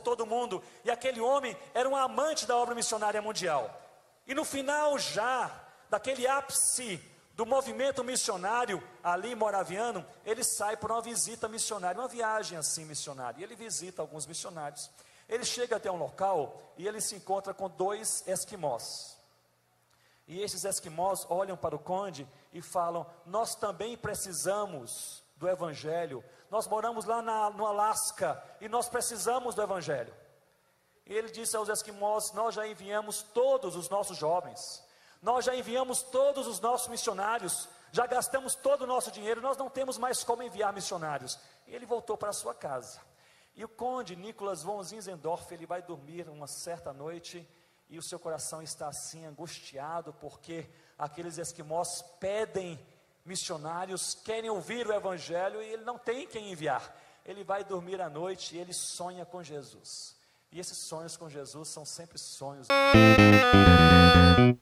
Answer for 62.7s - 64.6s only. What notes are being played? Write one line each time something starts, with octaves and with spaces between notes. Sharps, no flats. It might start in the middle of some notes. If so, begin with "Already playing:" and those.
Already playing: C#4
A2 C4
G#2 C4
C4
B3
G2
F2
E2
F2
F2
B2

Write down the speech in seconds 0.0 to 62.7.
todo o mundo. E aquele homem era um amante da obra missionária mundial. E no final já daquele ápice do movimento missionário ali moraviano, ele sai por uma visita missionária, uma viagem assim missionária. E ele visita alguns missionários. Ele chega até um local e ele se encontra com dois esquimós. E esses esquimós olham para o conde e falam: Nós também precisamos do evangelho. Nós moramos lá na, no Alasca e nós precisamos do evangelho. E ele disse aos esquimós: Nós já enviamos todos os nossos jovens. Nós já enviamos todos os nossos missionários, já gastamos todo o nosso dinheiro, nós não temos mais como enviar missionários. E ele voltou para sua casa. E o conde Nicolas von Zinzendorf, ele vai dormir uma certa noite e o seu coração está assim angustiado porque aqueles esquimós pedem missionários, querem ouvir o evangelho e ele não tem quem enviar. Ele vai dormir à noite e ele sonha com Jesus. E esses sonhos com Jesus são sempre sonhos